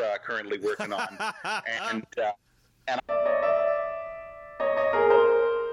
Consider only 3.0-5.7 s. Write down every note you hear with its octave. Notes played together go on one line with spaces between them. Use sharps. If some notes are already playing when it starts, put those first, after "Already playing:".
D5 E5
C#5 D#5
D5 E5
C#5 D#5
C#5 D#5
G#4 A#4
A#4 C5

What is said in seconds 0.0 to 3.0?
uh, currently working on." and uh, and